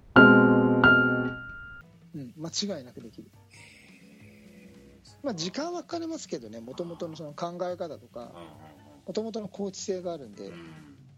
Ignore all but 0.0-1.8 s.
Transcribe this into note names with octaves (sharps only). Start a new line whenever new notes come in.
B2 G#3 C4 F6
F6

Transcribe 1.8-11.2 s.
うん間違いなくできる。まあ時間はかかりますけどねもともとのその考え方とか。もともとの高知性があるんで。うん。